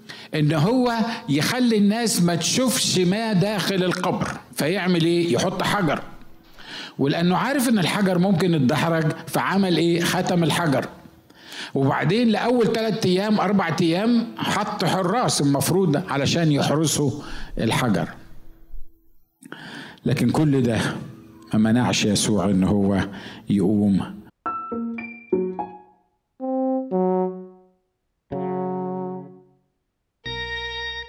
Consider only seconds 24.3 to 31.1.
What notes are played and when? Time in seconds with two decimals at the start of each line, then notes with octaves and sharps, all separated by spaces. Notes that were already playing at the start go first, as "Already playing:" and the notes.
24.46 E6
24.72 A#3
24.98 D7
25.32 F#3
25.59 G#5
26.41 C4
26.91 F#3
28.32 C#3 F#3
30.26 B1 A#4 A#6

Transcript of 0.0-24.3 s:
إن هو يخلي الناس ما تشوفش ما داخل القبر فيعمل إيه؟ يحط حجر. ولأنه عارف إن الحجر ممكن يتدحرج فعمل إيه؟ ختم الحجر. وبعدين لأول ثلاثة أيام أربع أيام حط حراس المفروض علشان يحرسوا الحجر. لكن كل ده ما منعش يسوع إن هو يقوم